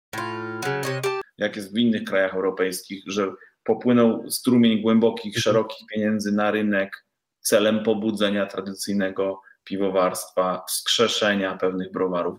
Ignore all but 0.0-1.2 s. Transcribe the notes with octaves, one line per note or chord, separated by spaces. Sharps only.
A2 F4
C#3 F#3
C3 C#5 D#5
G4 A5